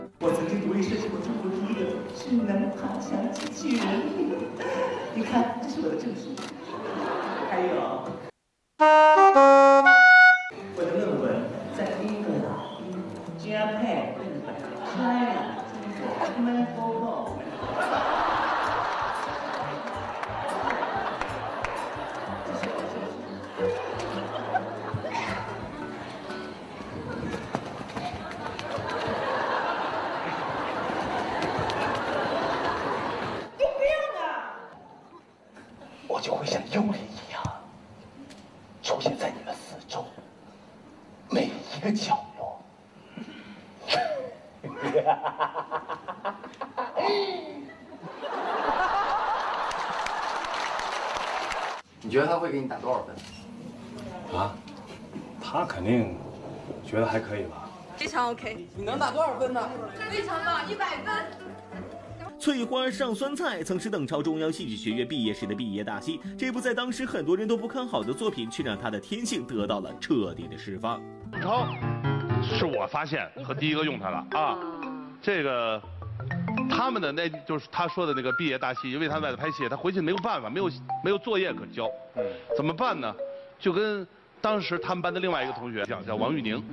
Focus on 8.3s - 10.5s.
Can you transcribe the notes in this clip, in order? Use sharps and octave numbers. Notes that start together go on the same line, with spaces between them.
D#4
G4
C#4
F#5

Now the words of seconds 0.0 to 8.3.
我曾经独立设计过中国第一个智能爬墙机器人。你看，这是我的证书。还有